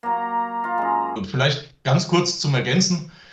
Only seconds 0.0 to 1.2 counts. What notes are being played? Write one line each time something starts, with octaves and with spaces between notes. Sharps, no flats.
F#3 A#3 A#5
F4
F#2 G#3